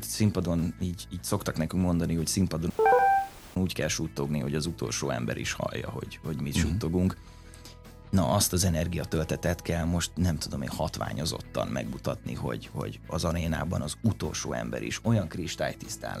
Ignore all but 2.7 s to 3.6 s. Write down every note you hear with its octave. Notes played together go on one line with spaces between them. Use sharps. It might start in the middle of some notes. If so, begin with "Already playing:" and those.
A4
G5
B4
G5